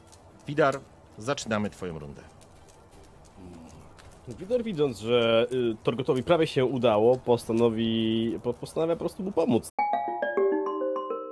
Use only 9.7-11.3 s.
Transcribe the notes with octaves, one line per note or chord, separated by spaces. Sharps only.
G#5
F5
F4
D5
G4
D#4
C6
C5
C6
A#4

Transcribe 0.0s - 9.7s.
Widar, zaczynamy twoją rundę. Widor widząc, że y, Torgotowi prawie się udało, postanowi, po, postanawia po prostu mu pomóc,